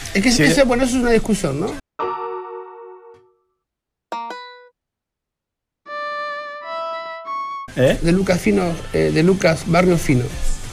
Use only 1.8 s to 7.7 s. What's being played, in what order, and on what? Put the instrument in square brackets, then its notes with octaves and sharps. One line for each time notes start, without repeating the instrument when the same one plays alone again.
[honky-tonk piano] F#4 A#4 A5 A#5 D6 E6
[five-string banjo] A#3
B4
[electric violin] D5
E5 B5
C#6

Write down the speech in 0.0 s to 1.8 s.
Es que si- ese- bueno, eso es una discusión, ¿no?